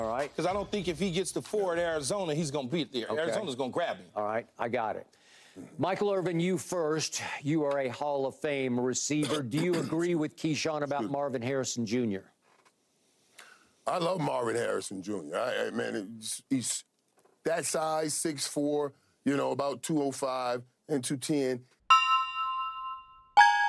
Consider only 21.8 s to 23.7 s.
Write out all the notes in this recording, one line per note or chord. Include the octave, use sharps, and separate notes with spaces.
C6 E6 F7
G#5 A#5 G#6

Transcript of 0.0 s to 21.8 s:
All right. Because I don't think if he gets to four at Arizona, he's going to beat there. Okay. Arizona's going to grab him. All right, I got it. Michael Irvin, you first. You are a Hall of Fame receiver. Do you agree with Keyshawn about Marvin Harrison Jr.? I love Marvin Harrison Jr. I, I man, he's that size, 6'4", you know, about 205 and 210,